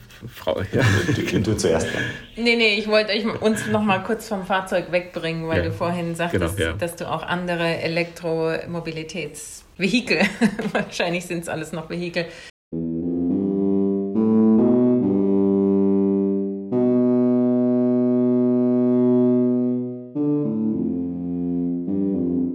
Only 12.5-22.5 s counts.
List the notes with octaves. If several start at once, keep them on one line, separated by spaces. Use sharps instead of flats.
E2
F2
G2
A2
B2
G2
B2
D3
A2
F2
G2
F2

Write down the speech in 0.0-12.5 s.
Frau, ja. Du, du zuerst. Nee, nee, ich wollte euch uns noch mal kurz vom Fahrzeug wegbringen, weil ja. du vorhin sagtest, genau, ja. dass du auch andere Elektromobilitäts Vehikel, wahrscheinlich sind es alles noch Vehikel,